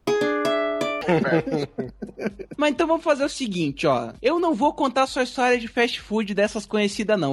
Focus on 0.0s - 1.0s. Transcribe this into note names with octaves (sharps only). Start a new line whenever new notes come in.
G#4
D4
E5
D5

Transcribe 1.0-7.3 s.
Mas então vamos fazer o seguinte, ó. Eu não vou contar sua história de fast food dessas conhecidas, não.